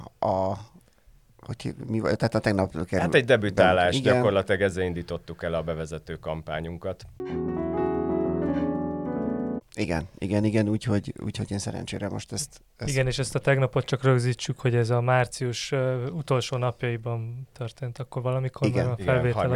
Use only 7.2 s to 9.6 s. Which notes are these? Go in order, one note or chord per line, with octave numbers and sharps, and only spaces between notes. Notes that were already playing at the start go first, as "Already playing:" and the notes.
Already playing: C#3 F#4
E2
F#4
F#3 F#4
E2 E4
G#4
C#3 F#4
E2
F#3 E4
E2
C#3 D4
C#4
E2 D4
F#3 C#4
E2
C#3 B3
A3
E2
B3
F#3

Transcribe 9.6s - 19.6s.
Igen, igen, igen, úgyhogy, úgyhogy én szerencsére most ezt, ezt... Igen, és ezt a tegnapot csak rögzítsük, hogy ez a március uh, utolsó napjaiban történt, akkor valamikor igen, a felvétel.